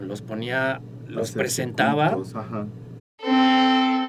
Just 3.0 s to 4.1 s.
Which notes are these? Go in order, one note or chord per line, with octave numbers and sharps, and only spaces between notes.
C4 A4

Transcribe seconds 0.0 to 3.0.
los ponía, los presentaba Ajá.